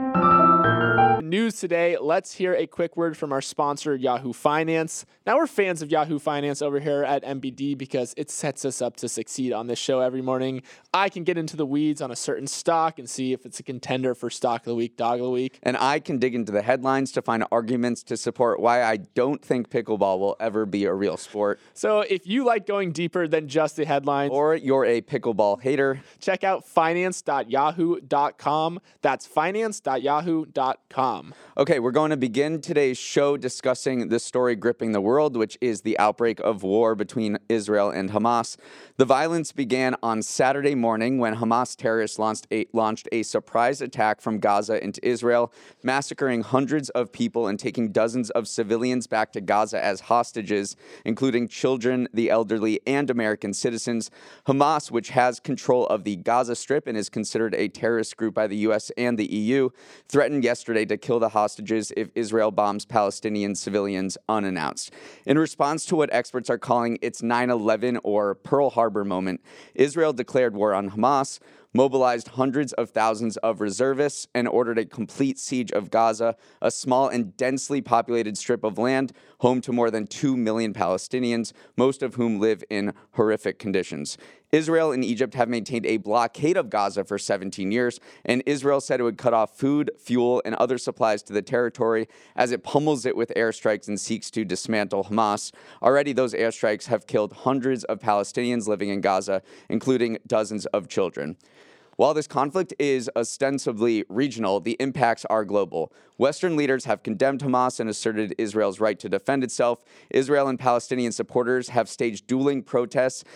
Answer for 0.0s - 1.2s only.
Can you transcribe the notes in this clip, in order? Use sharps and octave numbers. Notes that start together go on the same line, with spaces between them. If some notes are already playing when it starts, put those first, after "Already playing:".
Already playing: C4
F3 E6
D6
E6
E4
A#2 G6
F6
A3
G5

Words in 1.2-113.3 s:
news today, let's hear a quick word from our sponsor, Yahoo Finance. Now, we're fans of Yahoo Finance over here at MBD because it sets us up to succeed on this show every morning. I can get into the weeds on a certain stock and see if it's a contender for stock of the week, dog of the week. And I can dig into the headlines to find arguments to support why I don't think pickleball will ever be a real sport. So if you like going deeper than just the headlines, or you're a pickleball hater, check out finance.yahoo.com. That's finance.yahoo.com. Okay, we're going to begin today's show discussing the story gripping the world, which is the outbreak of war between Israel and Hamas. The violence began on Saturday morning when Hamas terrorists launched a, launched a surprise attack from Gaza into Israel, massacring hundreds of people and taking dozens of civilians back to Gaza as hostages, including children, the elderly, and American citizens. Hamas, which has control of the Gaza Strip and is considered a terrorist group by the U.S. and the EU, threatened yesterday to kill the hostages if Israel bombs Palestinian civilians unannounced. In response to what experts are calling its 9 11 or Pearl Harbor moment, Israel declared war on Hamas mobilized hundreds of thousands of reservists, and ordered a complete siege of Gaza, a small and densely populated strip of land home to more than 2 million Palestinians, most of whom live in horrific conditions. Israel and Egypt have maintained a blockade of Gaza for 17 years, and Israel said it would cut off food, fuel, and other supplies to the territory as it pummels it with airstrikes and seeks to dismantle Hamas. Already, those airstrikes have killed hundreds of Palestinians living in Gaza, including dozens of children. While this conflict is ostensibly regional, the impacts are global. Western leaders have condemned Hamas and asserted Israel's right to defend itself. Israel and Palestinian supporters have staged dueling protests